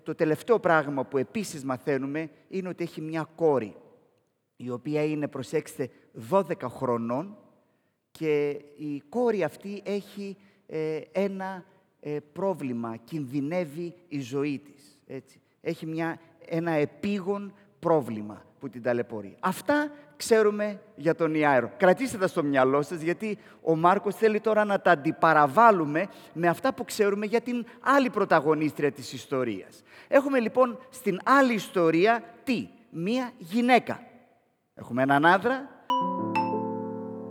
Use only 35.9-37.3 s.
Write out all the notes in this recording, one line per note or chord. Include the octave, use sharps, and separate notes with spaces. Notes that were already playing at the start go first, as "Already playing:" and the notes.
Already playing: C4 B5
F#3
A2
C4 A5
A3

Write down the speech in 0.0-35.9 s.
το τελευταίο πράγμα που επίσης μαθαίνουμε είναι ότι έχει μια κόρη, η οποία είναι, προσέξτε, 12 χρονών και η κόρη αυτή έχει ε, ένα ε, πρόβλημα, κινδυνεύει η ζωή της. Έτσι. Έχει μια ένα επίγον πρόβλημα που την ταλαιπωρεί. Αυτά ξέρουμε για τον Ιάιρο. Κρατήστε τα στο μυαλό σας, γιατί ο Μάρκος θέλει τώρα να τα αντιπαραβάλουμε με αυτά που ξέρουμε για την άλλη πρωταγωνίστρια της ιστορίας. Έχουμε λοιπόν στην άλλη ιστορία τι, μία γυναίκα. Έχουμε έναν άντρα